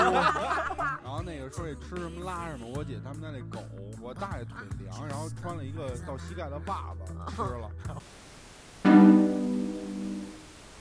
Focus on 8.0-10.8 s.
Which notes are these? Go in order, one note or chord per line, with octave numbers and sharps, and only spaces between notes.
G3 B3 D4 D#4